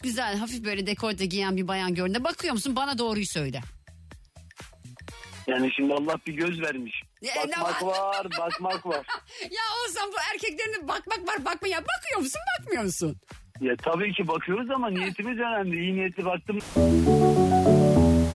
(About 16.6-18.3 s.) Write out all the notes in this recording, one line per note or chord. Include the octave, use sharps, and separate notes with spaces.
E2 D5
E4
D3 A3 F#4
F#4
F#2 F#4
F#5
D3 F#3 A3 E5
D5
E2